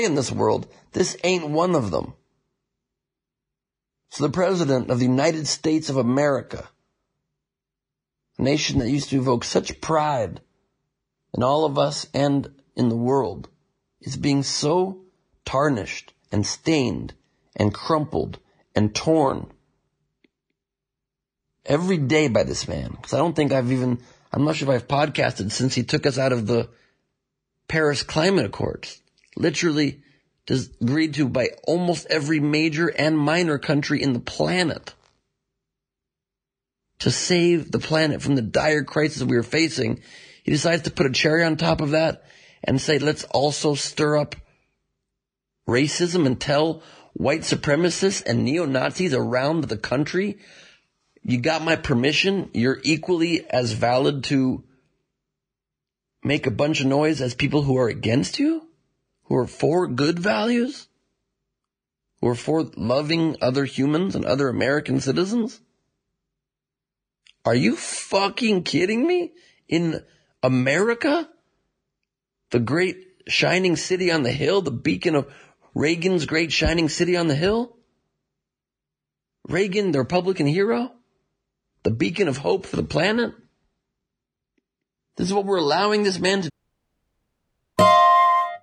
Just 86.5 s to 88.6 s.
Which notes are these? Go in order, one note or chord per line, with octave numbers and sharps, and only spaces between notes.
D#5 F5 C6